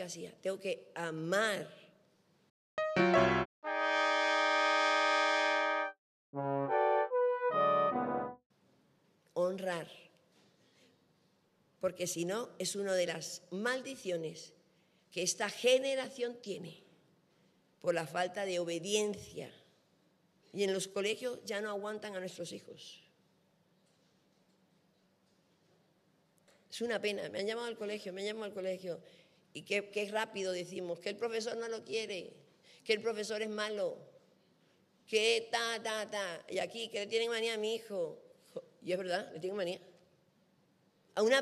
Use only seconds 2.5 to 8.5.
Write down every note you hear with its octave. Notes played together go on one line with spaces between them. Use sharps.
D#5
F#3 F4 F#4 G5
C2 C#5 E5
D#4 G#4 D5 G5
C#3
F#4 A4 B4 D5 G5
B4
D3 F#3 G#3 D5 D#5
C#2 A#2 D#3 B3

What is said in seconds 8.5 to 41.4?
honrar, porque si no es una de las maldiciones que esta generación tiene por la falta de obediencia. Y en los colegios ya no aguantan a nuestros hijos. Es una pena, me han llamado al colegio, me han llamado al colegio. Y qué, rápido decimos, que el profesor no lo quiere, que el profesor es malo, que ta, ta, ta. Y aquí, que le tienen manía a mi hijo. Y es verdad, le tienen manía. A una